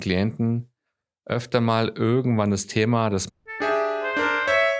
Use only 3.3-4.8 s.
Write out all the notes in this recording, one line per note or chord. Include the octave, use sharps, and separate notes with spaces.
A4
D4 G4 G#4 E5
C5
D4 A#4
C#5 E5